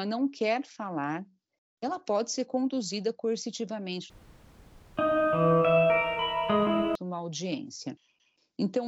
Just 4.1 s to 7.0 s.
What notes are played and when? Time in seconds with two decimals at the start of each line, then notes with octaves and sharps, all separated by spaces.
4.99 D#4
5.33 E3
5.65 E5
5.90 A#4
6.19 B5
6.50 G#3
6.67 E4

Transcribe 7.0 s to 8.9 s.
para uma audiência. Então,